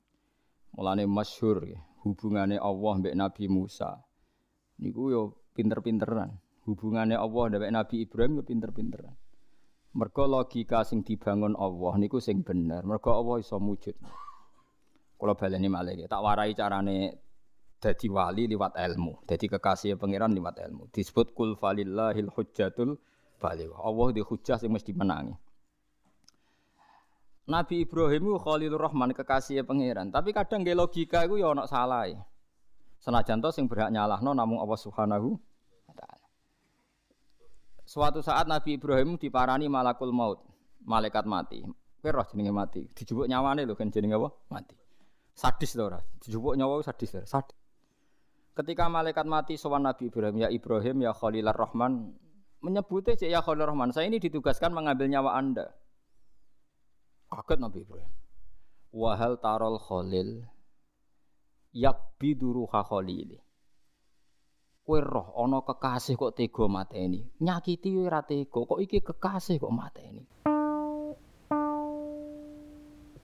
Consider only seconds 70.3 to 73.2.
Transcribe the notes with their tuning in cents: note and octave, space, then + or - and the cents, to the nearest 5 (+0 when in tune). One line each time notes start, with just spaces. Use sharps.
D4 +35
D4 +20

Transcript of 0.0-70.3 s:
Mulane masyhur hubungane Allah mbek Nabi Musa. Niku yo pinter-pinteran. Hubungane Allah mbek Nabi Ibrahim yo pinter-pinteran. Mergo logika sing dibangun Allah niku sing bener. Mergo Allah iso mujud. Kula baleni malih tak warai carane dadi wali liwat ilmu. Dadi kekasih pangeran liwat ilmu. Disebut kul falillahil hujjatul baligh. Allah di hujjah sing mesti menangi. Nabi Ibrahim itu Khalilur Rahman kekasih pangeran, tapi kadang nggih logika iku ya ana salah. Senajan to sing berhak nyalahno namung Allah Subhanahu wa taala. Suatu saat Nabi Ibrahim diparani malakul maut, malaikat mati. Kowe roh jenenge mati, dijupuk nyawane lho kan jenenge apa? Mati. Sadis to ora? Dijupuk nyawa sadis? Sadis. Ketika malaikat mati sowan Nabi Ibrahim, ya Ibrahim ya Khalilur Rahman, menyebutnya ya Khalilur Rahman, saya ini ditugaskan mengambil nyawa Anda. Kaget Nabi Ibrahim. Wahal tarol khalil biduru khalili. Kowe roh ana kekasih kok tega mateni. Nyakiti ora tega, kok iki kekasih kok mateni.